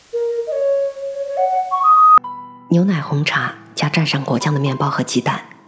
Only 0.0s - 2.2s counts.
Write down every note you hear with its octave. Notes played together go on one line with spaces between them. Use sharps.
A#4
D#5
C#5
C#5
C#5
F#5
F#5
C#6
D#6